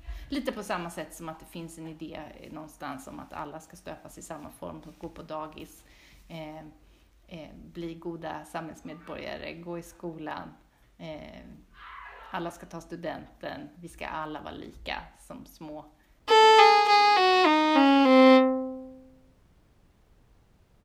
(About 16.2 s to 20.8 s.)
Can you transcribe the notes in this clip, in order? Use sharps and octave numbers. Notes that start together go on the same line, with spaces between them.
A4
G#4
G#4
F#4
D#4
C#4
C4